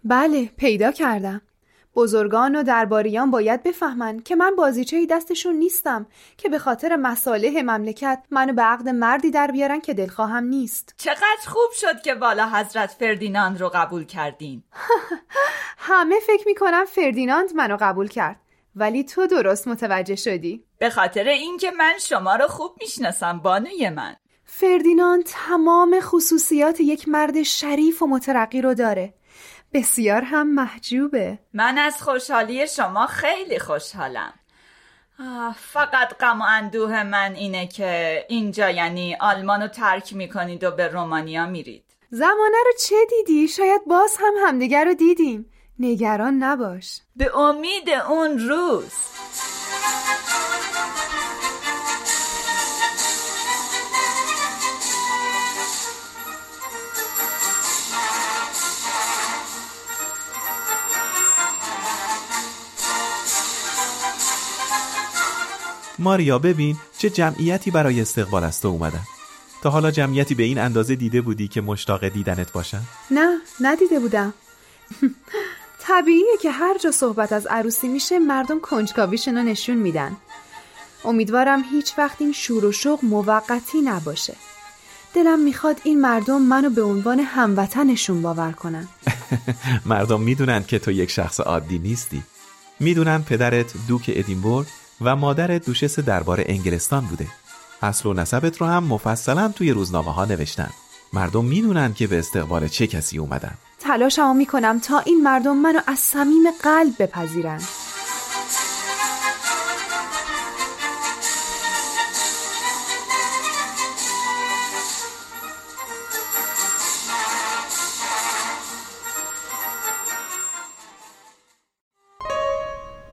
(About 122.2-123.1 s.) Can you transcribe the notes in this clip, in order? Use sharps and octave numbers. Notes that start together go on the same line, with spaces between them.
C#5 D#5 C6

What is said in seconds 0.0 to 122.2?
بله پیدا کردم. بزرگان و درباریان باید بفهمن که من بازیچه دستشون نیستم که به خاطر مصالح مملکت منو به عقد مردی در بیارن که دلخواهم نیست. چقدر خوب شد که والا حضرت فردیناند رو قبول کردین. همه فکر می‌کنم فردیناند منو قبول کرد. ولی تو درست متوجه شدی. به خاطر اینکه من شما رو خوب می‌شناسم بانوی من. فردیناند تمام خصوصیات یک مرد شریف و مترقی رو داره. بسیار هم محجوبه. من از خوشحالی شما خیلی خوشحالم. فقط غم و اندوه من اینه که اینجا یعنی آلمان رو ترک می‌کنید و به رومانیا میرید. زمانه رو چه دیدی؟ شاید باز هم همدیگر رو دیدیم. نگران نباش. به امید اون روز. ماریا ببین چه جمعیتی برای استقبال از تو اومدن. تا حالا جمعیتی به این اندازه دیده بودی که مشتاق دیدنت باشن؟ نه ندیده بودم. طبیعیه که هر جا صحبت از عروسی میشه مردم کنجکاویشون رو نشون میدن. امیدوارم هیچ وقت این شور و شوق موقتی نباشه. دلم می‌خواد این مردم منو به عنوان هموطنشون باور کنن. مردم می‌دونن که تو یک شخص عادی نیستی. می‌دونن پدرت دوک ادینبورگ و مادرت دوشس دربار انگلستان بوده. اصل و نسبت رو هم مفصلا توی روزنامه ها نوشتن. مردم می‌دونن که به استقبال چه کسی اومدن. تلاشمو می‌کنم تا این مردم منو از صمیم قلب بپذیرن.